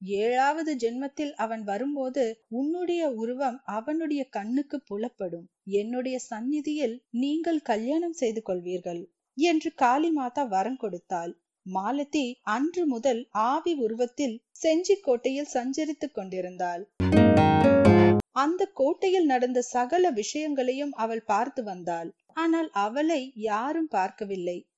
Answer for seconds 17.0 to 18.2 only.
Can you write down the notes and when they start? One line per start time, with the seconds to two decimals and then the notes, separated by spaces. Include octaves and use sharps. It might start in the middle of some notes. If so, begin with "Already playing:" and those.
Already playing: F#2
17.12 G#2 A#3 D#4
17.37 D#3
17.60 A#3 C#4
17.85 G#2 F3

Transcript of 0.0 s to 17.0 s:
ஏழாவது ஜென்மத்தில் அவன் வரும்போது உன்னுடைய உருவம் அவனுடைய கண்ணுக்கு புலப்படும். என்னுடைய சந்நிதியில் நீங்கள் கல்யாணம் செய்து கொள்வீர்கள் என்று காளி மாதா வரம் கொடுத்தாள். மாலதி அன்று முதல் ஆவி உருவத்தில் செஞ்சி கோட்டையில் சஞ்சரித்துக் கொண்டிருந்தாள்.